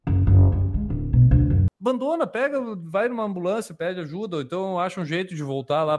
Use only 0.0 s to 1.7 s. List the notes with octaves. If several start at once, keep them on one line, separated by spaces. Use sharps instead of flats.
F#1
F#1
G3
G#3
D1
B2
D2
F#2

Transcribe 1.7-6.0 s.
Abandona, pega, vai numa ambulância, pede ajuda, ou então acha um jeito de voltar lá